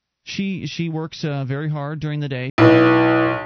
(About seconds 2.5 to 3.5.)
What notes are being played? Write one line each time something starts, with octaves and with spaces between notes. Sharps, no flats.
B1 E4 B4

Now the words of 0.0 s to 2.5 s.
She she works uh, very hard during the day.